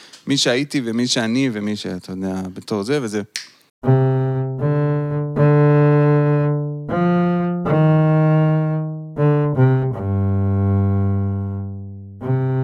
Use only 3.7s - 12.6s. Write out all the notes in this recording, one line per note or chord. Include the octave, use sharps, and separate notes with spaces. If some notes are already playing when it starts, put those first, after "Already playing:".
C3
D3
D3
F3
D#3
D3
C3
G2
C3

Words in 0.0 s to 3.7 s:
מי שהייתי ומי שאני ומי שאתה יודע, בתור זה, וזה